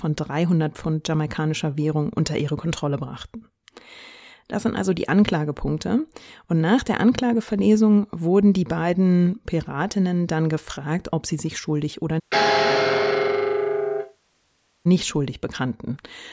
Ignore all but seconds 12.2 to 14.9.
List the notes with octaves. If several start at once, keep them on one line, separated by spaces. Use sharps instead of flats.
G4 G#4 C5 E5 F5 G#5